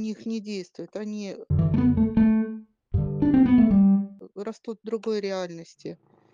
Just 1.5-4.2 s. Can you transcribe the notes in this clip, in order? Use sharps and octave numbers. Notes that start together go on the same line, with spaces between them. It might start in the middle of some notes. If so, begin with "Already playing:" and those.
Already playing: F#2 D3
E3
A3
B3
A3
A3
G2 D3
D4
C4
B3
A3
G3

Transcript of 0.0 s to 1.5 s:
них не действует. Они